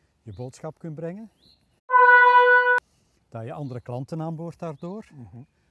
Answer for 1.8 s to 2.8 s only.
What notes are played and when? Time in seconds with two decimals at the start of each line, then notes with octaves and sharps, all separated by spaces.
1.92 B4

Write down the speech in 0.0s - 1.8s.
je boodschap kunt brengen,